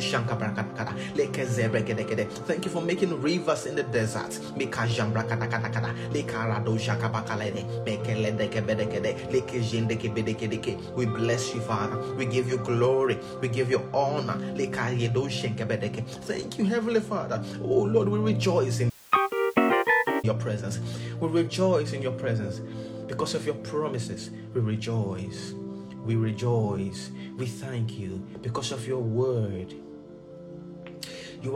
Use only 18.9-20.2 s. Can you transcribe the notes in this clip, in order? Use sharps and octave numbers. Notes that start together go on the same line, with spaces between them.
G4 G5 C#6 D#6
G4 A#4
A#3 C#4 F#4 E5
F4 G4 A#4 C5 D5
A#4 B4 A5
C#4 D4 E4 G4 A#4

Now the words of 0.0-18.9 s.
Thank you for making rivers in the desert. We bless you, Father. We give you glory. We give you honor. Thank you, Heavenly Father. Oh Lord, we rejoice in